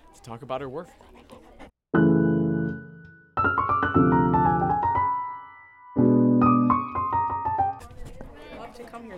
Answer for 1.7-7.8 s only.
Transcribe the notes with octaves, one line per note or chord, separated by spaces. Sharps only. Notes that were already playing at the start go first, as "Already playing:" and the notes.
F#2 C#3 E3 A3 F#6
E6
F6
C#6
D6
F#6
D2 C3 F3 E6
A#5
A5
G#5
G5
G#5
A#5
B5
B2 G#3 B3 D4
D#6
D6
C#6
C6
A#5
A#5
A5
G5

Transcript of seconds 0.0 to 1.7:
to talk about her work.